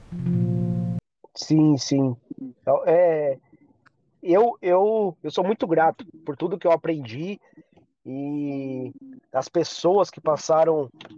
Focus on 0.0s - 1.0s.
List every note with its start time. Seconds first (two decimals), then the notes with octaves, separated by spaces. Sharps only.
0.12 F3
0.19 C3
0.26 F3
0.33 A#2
0.41 F#3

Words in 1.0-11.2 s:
Sim, sim. Então, é, eu, eu, eu sou muito grato por tudo que eu aprendi e as pessoas que passaram